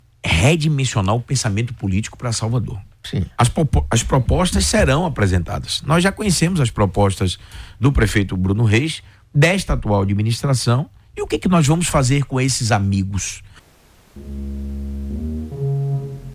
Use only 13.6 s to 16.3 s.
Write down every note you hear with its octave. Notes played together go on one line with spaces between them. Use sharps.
C#2
D#2
C#3
F1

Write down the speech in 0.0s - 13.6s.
redimensionar o pensamento político para Salvador. As, as propostas serão apresentadas. Nós já conhecemos as propostas do prefeito Bruno Reis, desta atual administração. E o que, que nós vamos fazer com esses amigos?